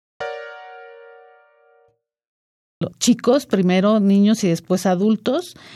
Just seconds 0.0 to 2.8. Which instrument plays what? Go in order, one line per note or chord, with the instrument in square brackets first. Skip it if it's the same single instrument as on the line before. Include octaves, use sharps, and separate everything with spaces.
[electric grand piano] A#4 C#5 D5 F#5